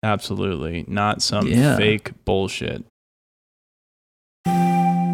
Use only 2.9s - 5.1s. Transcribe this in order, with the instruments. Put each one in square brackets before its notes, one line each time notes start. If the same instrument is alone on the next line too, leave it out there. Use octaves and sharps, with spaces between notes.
[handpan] F3 [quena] G5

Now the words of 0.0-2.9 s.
Absolutely, not some Yeah. fake bullshit